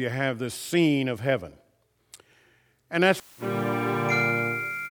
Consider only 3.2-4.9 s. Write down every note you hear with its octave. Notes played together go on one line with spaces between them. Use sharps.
A#2 D3 G3
F6 C7 D7